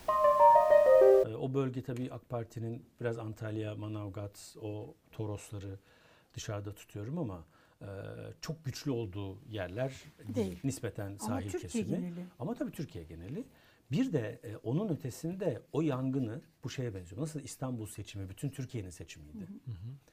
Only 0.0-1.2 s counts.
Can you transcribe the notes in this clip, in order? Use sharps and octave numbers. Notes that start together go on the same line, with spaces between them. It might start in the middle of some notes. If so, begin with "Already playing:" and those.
D#5 C6
D5 C6
D5 A#5
D#5 F5
D5 D#5
C5 D#5
G4